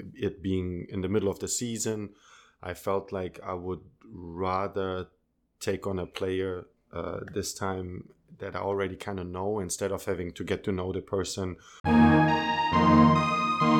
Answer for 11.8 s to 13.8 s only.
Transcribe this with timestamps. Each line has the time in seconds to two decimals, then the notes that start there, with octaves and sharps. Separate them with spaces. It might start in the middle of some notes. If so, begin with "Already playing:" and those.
11.84 F2 D#3 A#3 D#4 G#5
12.28 A#5
12.72 F2 D#3 A#3 D#4 C6
13.15 D#6
13.60 D#3 A#3 D#4 C6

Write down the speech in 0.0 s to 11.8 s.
it being in the middle of the season, I felt like I would rather take on a player uh, this time that I already kind of know instead of having to get to know the person